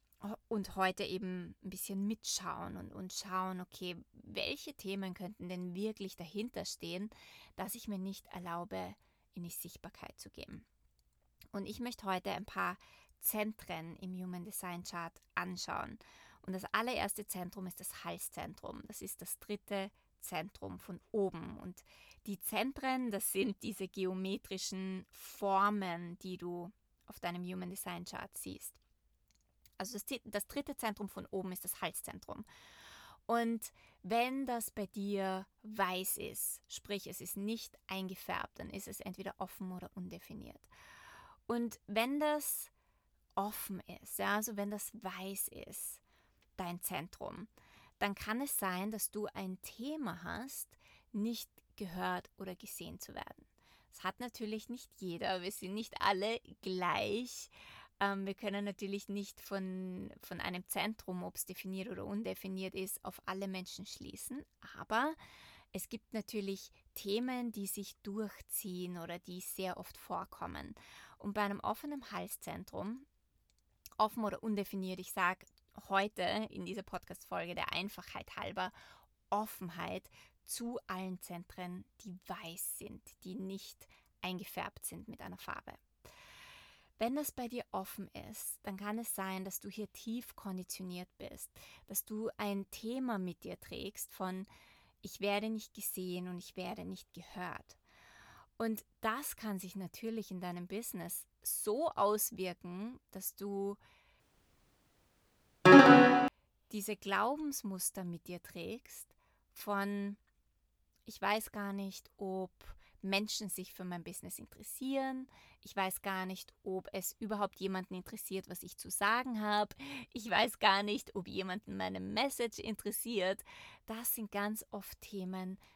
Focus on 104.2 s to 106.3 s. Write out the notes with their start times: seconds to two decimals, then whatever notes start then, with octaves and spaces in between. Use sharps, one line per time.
105.65 F#3
105.72 C#4
105.79 C4
105.86 B3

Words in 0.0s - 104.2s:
und heute eben ein bisschen mitschauen und, und schauen, okay, welche Themen könnten denn wirklich dahinter stehen, dass ich mir nicht erlaube, in die Sichtbarkeit zu geben. Und ich möchte heute ein paar Zentren im Human Design Chart anschauen. Und das allererste Zentrum ist das Halszentrum. Das ist das dritte Zentrum von oben. Und die Zentren, das sind diese geometrischen Formen, die du auf deinem Human Design Chart siehst. Also das, das dritte Zentrum von oben ist das Halszentrum. Und wenn das bei dir weiß ist, sprich es ist nicht eingefärbt, dann ist es entweder offen oder undefiniert. Und wenn das offen ist, ja, also wenn das weiß ist, dein Zentrum, dann kann es sein, dass du ein Thema hast, nicht gehört oder gesehen zu werden. Das hat natürlich nicht jeder. Wir sind nicht alle gleich. Ähm, wir können natürlich nicht von, von einem Zentrum, ob es definiert oder undefiniert ist, auf alle Menschen schließen. Aber es gibt natürlich Themen, die sich durchziehen oder die sehr oft vorkommen. Und bei einem offenen Halszentrum offen oder undefiniert. Ich sage heute in dieser Podcast-Folge der Einfachheit halber Offenheit zu allen Zentren, die weiß sind, die nicht eingefärbt sind mit einer Farbe. Wenn das bei dir offen ist, dann kann es sein, dass du hier tief konditioniert bist, dass du ein Thema mit dir trägst von ich werde nicht gesehen und ich werde nicht gehört. Und das kann sich natürlich in deinem Business so auswirken, dass du